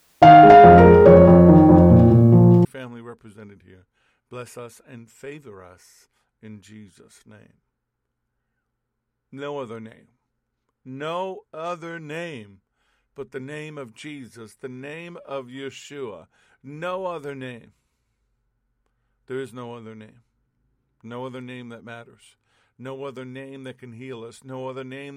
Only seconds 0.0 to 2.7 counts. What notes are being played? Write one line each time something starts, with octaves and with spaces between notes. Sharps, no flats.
D#3 F5
G#3
F5
F2
A#4
G#3
F2 C#5
F2
D#3
F2
A#2
A#2
F3